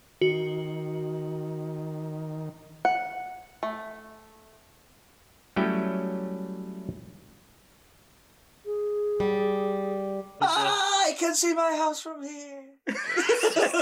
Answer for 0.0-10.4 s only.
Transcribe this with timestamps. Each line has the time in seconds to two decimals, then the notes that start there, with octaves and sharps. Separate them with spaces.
0.21 D#3 F#4
2.85 F#5
3.63 A3
5.56 F#3 G3 A3 C#4 E4 G5
8.65 G#4
9.20 G3